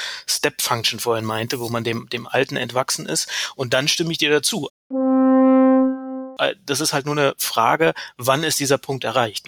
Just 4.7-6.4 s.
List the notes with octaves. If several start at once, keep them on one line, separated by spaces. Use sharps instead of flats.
C4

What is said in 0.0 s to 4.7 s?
Step Function vorhin meinte, wo man dem, dem Alten entwachsen ist. Und dann stimme ich dir dazu.